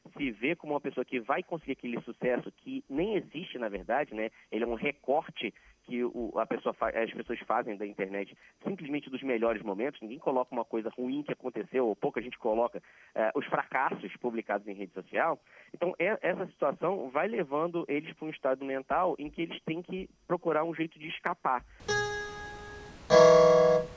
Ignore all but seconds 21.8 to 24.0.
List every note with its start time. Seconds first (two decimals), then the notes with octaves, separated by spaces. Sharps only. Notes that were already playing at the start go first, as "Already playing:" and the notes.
21.89 G#4
23.10 D#3 E3 F#3